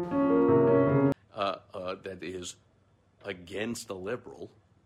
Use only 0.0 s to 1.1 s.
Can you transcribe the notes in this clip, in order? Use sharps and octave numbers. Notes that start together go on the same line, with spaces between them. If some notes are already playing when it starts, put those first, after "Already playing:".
Already playing: F3
C#4
A#3
C3
C#4
C#3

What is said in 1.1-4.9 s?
uh, uh, that is against a liberal